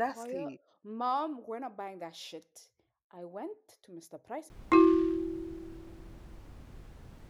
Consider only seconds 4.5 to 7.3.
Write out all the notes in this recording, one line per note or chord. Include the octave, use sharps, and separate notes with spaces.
E4 F#4